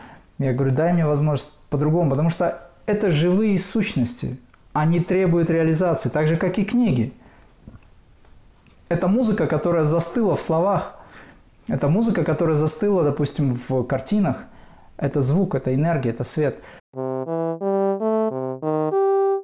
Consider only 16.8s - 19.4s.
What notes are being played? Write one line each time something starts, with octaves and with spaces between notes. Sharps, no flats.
C3
E3
G3
A3
C3
D#3
G4